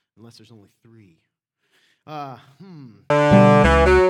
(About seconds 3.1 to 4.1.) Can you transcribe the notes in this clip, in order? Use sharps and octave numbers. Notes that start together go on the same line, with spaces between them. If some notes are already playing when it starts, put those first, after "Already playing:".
Already playing: D3
B2 G3
C#2 E3
F#3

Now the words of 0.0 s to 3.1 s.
unless there's only three. Uh, hmm.